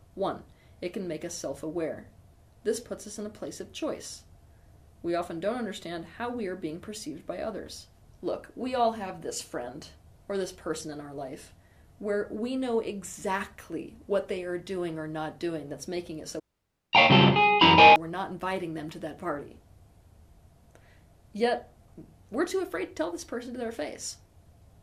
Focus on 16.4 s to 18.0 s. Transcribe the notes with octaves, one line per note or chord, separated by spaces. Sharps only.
C#5 F5 G5 A#5
C#3 F#3 G3 C4 F4 A4
G#4
F#2 E3 E4 F#4 A#5 B5
A#4 C5 D5 D#5 G#5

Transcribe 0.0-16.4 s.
One, it can make us self aware. This puts us in a place of choice. We often don't understand how we are being perceived by others. Look, we all have this friend or this person in our life where we know exactly what they are doing or not doing that's making it so